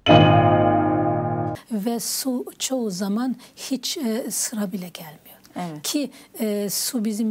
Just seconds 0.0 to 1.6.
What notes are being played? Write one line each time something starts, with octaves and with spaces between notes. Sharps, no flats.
G#1 A#2 D#4 F5 D#7 F#7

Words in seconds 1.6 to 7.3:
ve su çoğu zaman hiç e, sıra bile gelmiyor. Evet. Ki e, su bizim